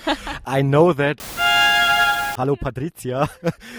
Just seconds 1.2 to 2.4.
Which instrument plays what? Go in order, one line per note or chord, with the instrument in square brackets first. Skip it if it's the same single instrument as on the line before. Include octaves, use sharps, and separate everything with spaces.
[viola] F5 G#5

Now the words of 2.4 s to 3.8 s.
Hello, Patricia.